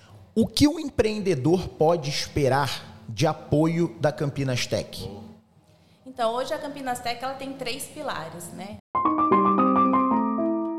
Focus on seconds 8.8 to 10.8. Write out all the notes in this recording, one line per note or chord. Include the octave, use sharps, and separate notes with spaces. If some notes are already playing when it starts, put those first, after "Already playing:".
C6
D#4 C#6
D6
G3 C6
D6
C4 D#6
D6
C4
C6
A3 A#5
E4